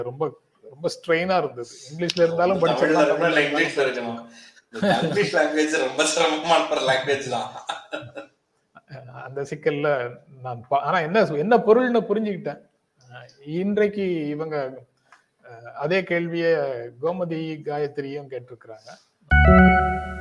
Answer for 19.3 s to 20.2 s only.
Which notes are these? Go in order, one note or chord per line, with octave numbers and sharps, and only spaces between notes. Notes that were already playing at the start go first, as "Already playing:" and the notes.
D2 F#5
F#3 E5
F#5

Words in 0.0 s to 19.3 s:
ரொம்ப ரொம்ப ஸ்ட்ரெயினா இருந்தது. இங்கிலீஷ்ல இருந்தாலும் தான். அந்த சிக்கல்ல நான் ஆனா என்ன என்ன பொருள்னு புரிஞ்சுக்கிட்டேன். இன்றைக்கு இவங்க அதே கேள்விய கோமதி காயத்ரியும் கேட்டிருக்கிறாங்க.